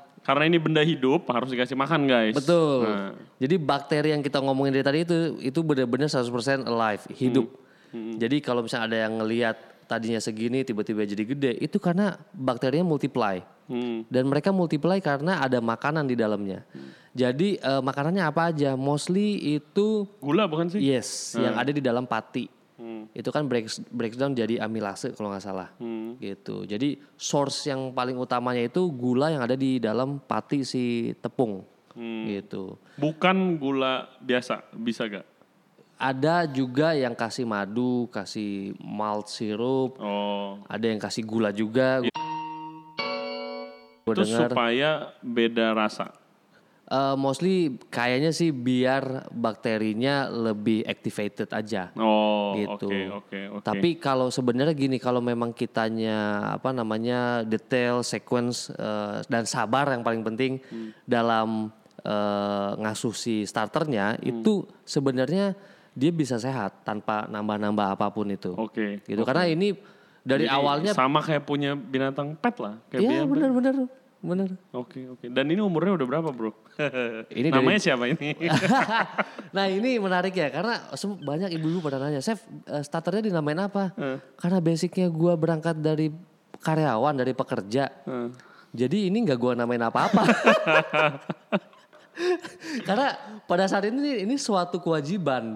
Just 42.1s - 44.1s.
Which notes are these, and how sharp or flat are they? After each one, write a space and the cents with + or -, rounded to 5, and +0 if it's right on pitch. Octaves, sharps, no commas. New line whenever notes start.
D#3 +30 A#5 +0
B3 +0 A4 +35 C#5 +25